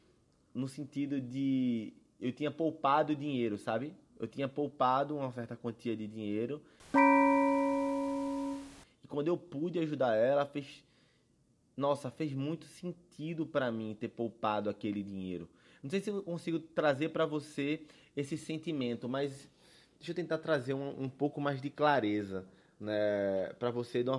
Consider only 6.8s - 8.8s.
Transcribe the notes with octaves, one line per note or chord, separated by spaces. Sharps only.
C#4 C#5 A#5 B5 B6 D7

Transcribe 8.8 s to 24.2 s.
e quando eu pude ajudar ela, fez nossa, fez muito sentido para mim ter poupado aquele dinheiro. Não sei se eu consigo trazer para você esse sentimento, mas deixa eu tentar trazer um, um pouco mais de clareza né, para você de uma